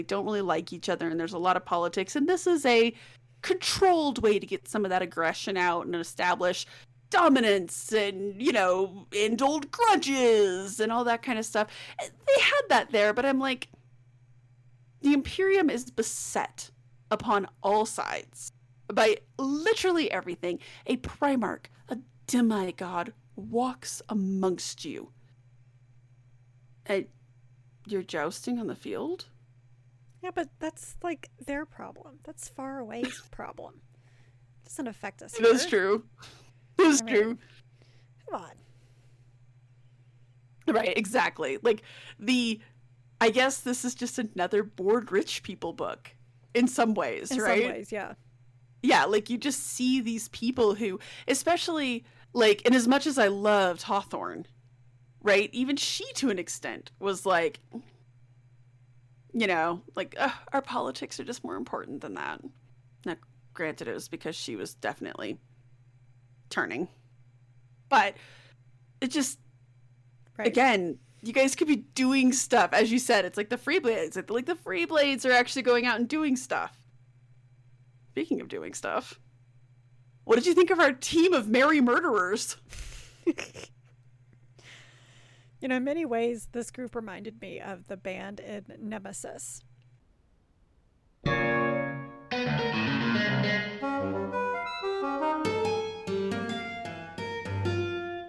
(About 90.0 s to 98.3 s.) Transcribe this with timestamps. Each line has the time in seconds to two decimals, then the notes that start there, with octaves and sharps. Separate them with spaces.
91.26 A#2 C#3 C#5
92.32 B3
92.46 D2
92.59 A#4
92.74 A2
92.87 C#3
93.01 A#2
93.15 G#3
93.26 C2
93.44 G#3
93.82 C#4
93.99 G2
94.13 G3
94.32 B4
94.54 F5
94.66 E6
94.83 G4
95.02 C#4
95.21 D#4
95.45 A4
95.65 G#5
96.07 G3
96.31 A#3
96.49 F5
96.85 E3
97.18 A#4
97.45 G2
97.65 F4